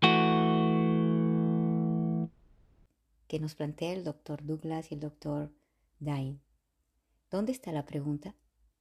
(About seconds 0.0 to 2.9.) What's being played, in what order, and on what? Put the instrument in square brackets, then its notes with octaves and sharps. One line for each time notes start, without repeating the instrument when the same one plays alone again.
[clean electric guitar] E3 A3 F#4